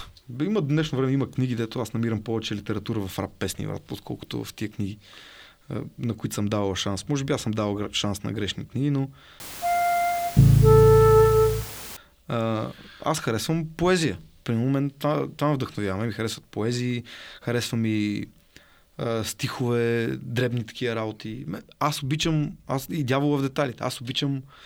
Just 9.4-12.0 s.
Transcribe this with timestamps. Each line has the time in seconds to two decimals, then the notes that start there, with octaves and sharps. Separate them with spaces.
9.62 F5
10.37 A1 A2 C#3
10.63 A4